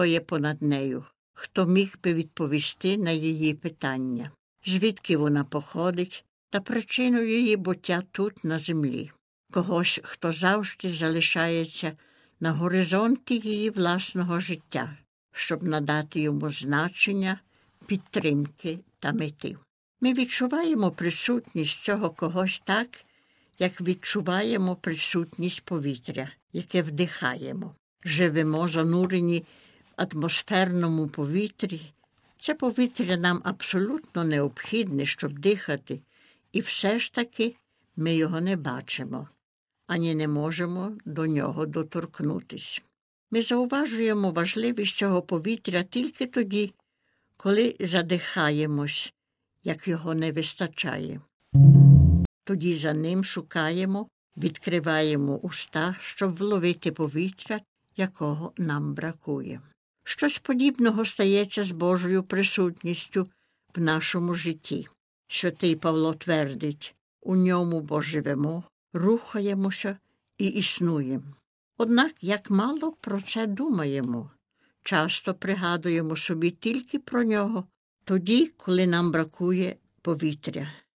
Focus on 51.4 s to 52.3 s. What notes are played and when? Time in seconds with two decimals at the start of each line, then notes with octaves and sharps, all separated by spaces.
51.55 C#3
51.63 E3
51.74 C#3 F3
51.94 E2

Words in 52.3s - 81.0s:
Тоді за ним шукаємо, відкриваємо уста, щоб вловити повітря, якого нам бракує. Щось подібного стається з Божою присутністю в нашому житті. Святий Павло твердить у ньому бо живемо, рухаємося і існуємо. Однак як мало про це думаємо, часто пригадуємо собі тільки про нього, тоді, коли нам бракує повітря,